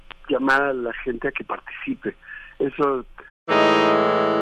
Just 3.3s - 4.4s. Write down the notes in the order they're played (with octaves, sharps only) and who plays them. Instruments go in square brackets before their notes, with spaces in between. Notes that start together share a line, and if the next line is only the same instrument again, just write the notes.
[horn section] A2 E3 G#3 D#4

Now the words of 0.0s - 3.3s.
llamar a la gente a que participe. Eso